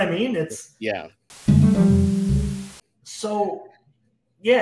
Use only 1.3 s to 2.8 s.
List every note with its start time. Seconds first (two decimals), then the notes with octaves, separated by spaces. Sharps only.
1.48 F#2 D3 G#3 A#3
1.62 G3 A3
1.75 F3 G3
1.88 F2 C3
2.29 C#2 C#3